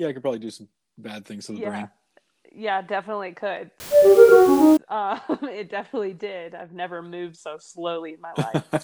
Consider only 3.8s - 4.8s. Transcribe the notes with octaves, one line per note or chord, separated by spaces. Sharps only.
D5
G4
A#4
F#4
C#4
D#4